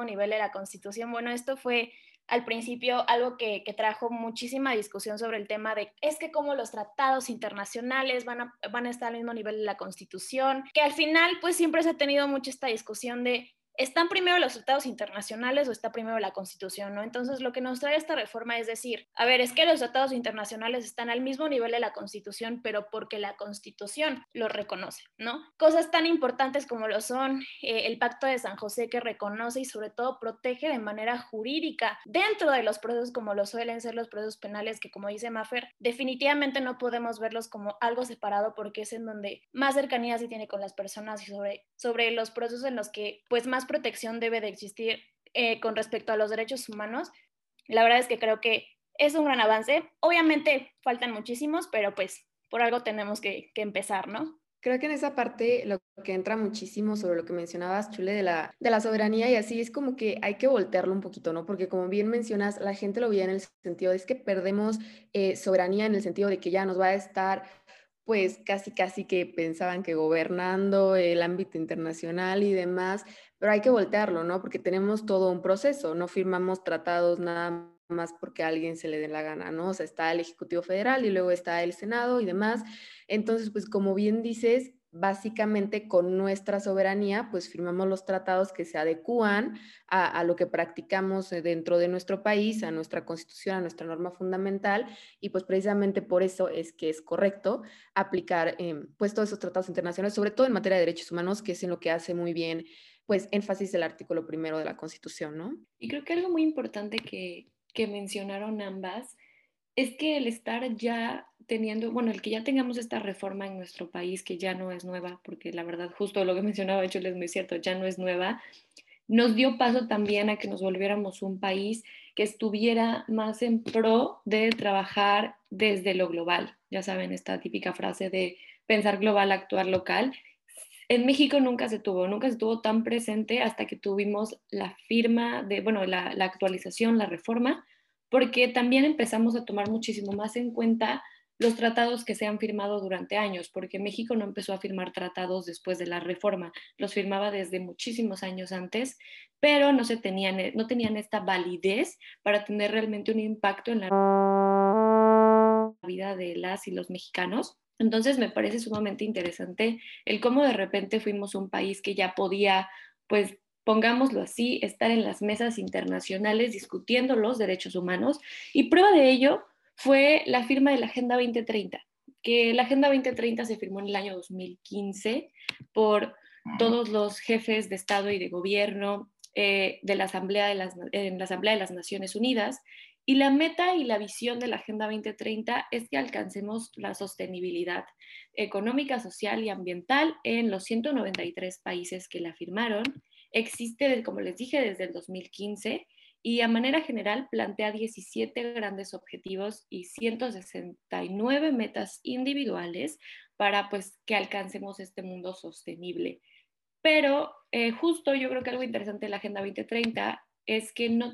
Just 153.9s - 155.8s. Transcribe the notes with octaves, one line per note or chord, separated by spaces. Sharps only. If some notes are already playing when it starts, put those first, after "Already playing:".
Already playing: G3
A3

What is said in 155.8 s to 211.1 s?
vida de las y los mexicanos. Entonces me parece sumamente interesante el cómo de repente fuimos un país que ya podía, pues pongámoslo así, estar en las mesas internacionales discutiendo los derechos humanos. Y prueba de ello fue la firma de la Agenda 2030, que la Agenda 2030 se firmó en el año 2015 por todos los jefes de Estado y de Gobierno eh, de en la Asamblea de las Naciones Unidas. Y la meta y la visión de la Agenda 2030 es que alcancemos la sostenibilidad económica, social y ambiental en los 193 países que la firmaron. Existe, como les dije, desde el 2015 y a manera general plantea 17 grandes objetivos y 169 metas individuales para pues que alcancemos este mundo sostenible. Pero eh, justo yo creo que algo interesante de la Agenda 2030 es que no